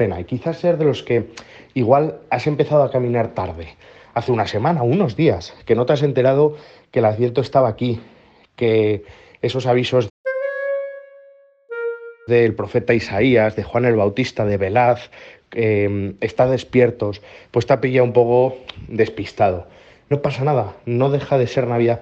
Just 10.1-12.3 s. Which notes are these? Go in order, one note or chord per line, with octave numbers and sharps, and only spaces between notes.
C5
C#5
A#4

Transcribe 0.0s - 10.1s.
pena y quizás ser de los que igual has empezado a caminar tarde, hace una semana, unos días, que no te has enterado que el Adviento estaba aquí, que esos avisos